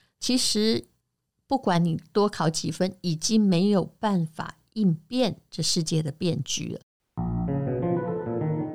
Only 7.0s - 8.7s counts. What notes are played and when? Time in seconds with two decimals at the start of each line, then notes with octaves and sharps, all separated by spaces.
7.18 A#1
7.48 C#3
7.67 B2
7.82 F3
7.97 B4
8.08 A4
8.26 A#2
8.41 D#3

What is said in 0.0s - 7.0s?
其实不管你多考几分，已经没有办法应变这世界的变局了。